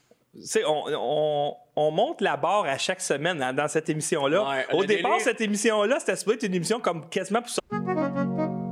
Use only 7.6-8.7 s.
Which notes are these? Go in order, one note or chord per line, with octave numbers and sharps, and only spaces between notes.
C#3 F#3 A#3 G#4
F#4
D#4
C#4
C#3 F#3 A#3 C#4
D#4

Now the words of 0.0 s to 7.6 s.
Tu sais, on, on, on monte la barre à chaque semaine hein, dans cette émission-là. Ouais, Au départ, délire- cette émission-là, c'était supposé être une émission comme quasiment pour se